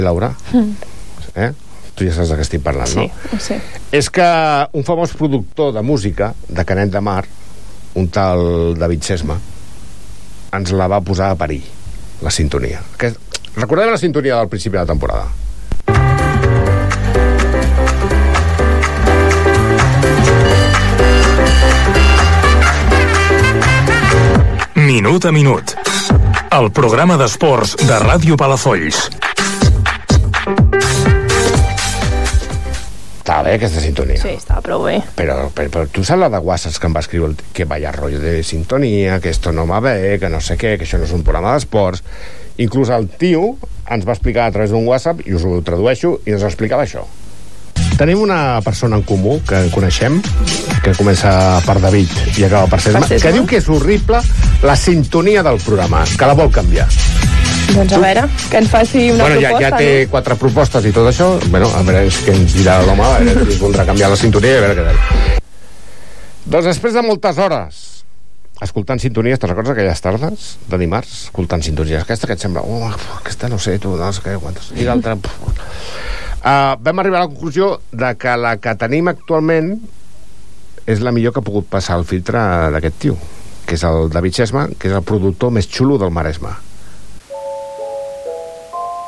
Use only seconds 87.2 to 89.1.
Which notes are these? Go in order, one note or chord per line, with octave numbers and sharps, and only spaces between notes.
C#5 E5 A5
A4 C#5 E5 G#5
B4 E5 G#5
A4 D5 F5 G#5 C6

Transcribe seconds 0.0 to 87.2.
Laura? Eh? Tu ja saps de què estic parlant, Sí, no? ho sé. És que un famós productor de música de Canet de Mar, un tal David Sesma, ens la va posar a parir, la sintonia. Que, recordem la sintonia del principi de la temporada. Minut a minut. El programa d'esports de Ràdio Palafolls. Estava bé, aquesta sintonia. Sí, estava prou bé. Però, però, però tu saps la de WhatsApp que em va escriure el, que vaya rollo de sintonia, que esto no va bé, que no sé què, que això no és un programa d'esports. Inclús el tio ens va explicar a través d'un WhatsApp, i us ho tradueixo, i ens explicava això. Tenim una persona en comú que coneixem, que comença per David i acaba per Sesma, que diu que és horrible la sintonia del programa, que la vol canviar. Doncs a veure, que ens faci una bueno, ja, proposta. ja té quatre propostes i tot això. Bueno, a veure què ens dirà l'home, a veure si voldrà canviar la sintonia i a veure què tal. Doncs després de moltes hores escoltant sintonies, te'n recordes aquelles tardes de dimarts? Escoltant sintonies. Aquesta que et sembla, oh, aquesta no sé, tu, no sé què, quantes... I l'altra... Uh, vam arribar a la conclusió de que la que tenim actualment és la millor que ha pogut passar el filtre d'aquest tio, que és el David Sesma, que és el productor més xulo del Maresme